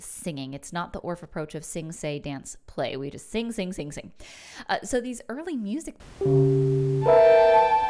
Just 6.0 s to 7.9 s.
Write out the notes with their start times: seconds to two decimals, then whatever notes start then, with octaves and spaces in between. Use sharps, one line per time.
6.21 C#3 G4
7.06 A#4 B4 E5 G5 A5